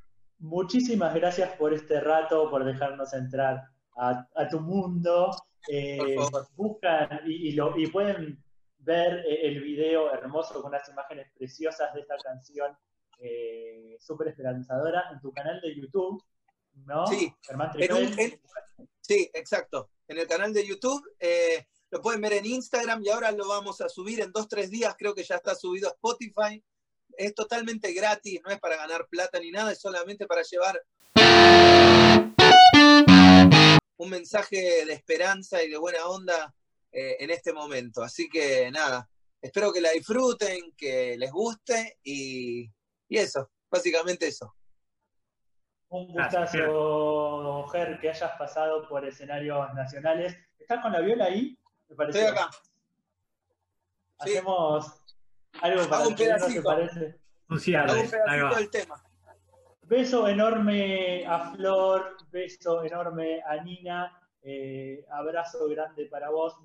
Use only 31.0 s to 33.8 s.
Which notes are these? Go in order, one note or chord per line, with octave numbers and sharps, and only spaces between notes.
A3 F4
F#4 A4
F#5
D4
F#2
D#3 G#4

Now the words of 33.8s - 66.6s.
un mensaje de esperanza y de buena onda eh, en este momento. Así que nada, espero que la disfruten, que les guste y, eso, básicamente eso. Un gustazo, Ger, que hayas pasado por escenarios nacionales. ¿Estás con la viola ahí? Me parece. Estoy acá. Hacemos algo para un pedacito. parece? Un, pedacito del tema. Beso enorme a Flor, beso enorme a Nina, eh, abrazo grande para vos.